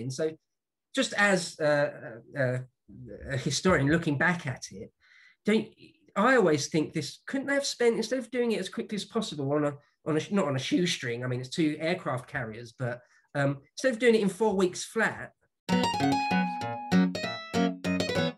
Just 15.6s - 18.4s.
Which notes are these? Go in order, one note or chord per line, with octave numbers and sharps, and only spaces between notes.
F#3 B3 A#5
A#5
G#5
C#3 F#5
G#5
F#3 B3
A#2
F#3 A#3 C#4
D#5
A#2 E5
F#3 A#3 C#4
F#2 D#5
D#5
B4
E3 B3 C#5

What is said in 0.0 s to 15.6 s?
And so, just as uh, uh, a historian looking back at it, don't I always think this couldn't they have spent instead of doing it as quickly as possible on a on a not on a shoestring. I mean, it's two aircraft carriers, but um, instead of doing it in four weeks flat,